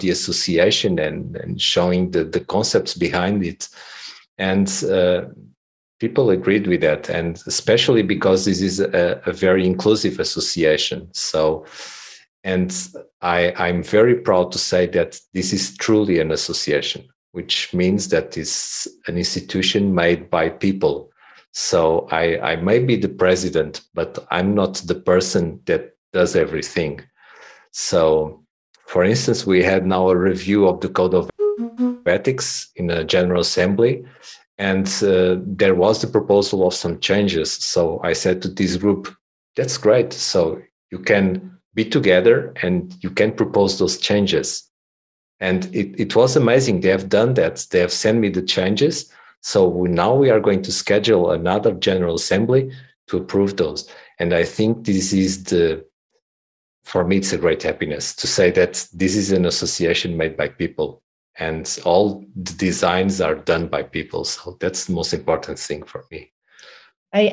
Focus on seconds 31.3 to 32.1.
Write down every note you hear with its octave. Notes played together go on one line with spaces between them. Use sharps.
G#4
A#3
B3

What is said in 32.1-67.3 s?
ethics in a general assembly, and uh, there was the proposal of some changes. So I said to this group, "That's great. So you can be together and you can propose those changes." And it, it was amazing. They have done that. They have sent me the changes so now we are going to schedule another general assembly to approve those. And I think this is the, for me, it's a great happiness to say that this is an association made by people and all the designs are done by people. So that's the most important thing for me. I,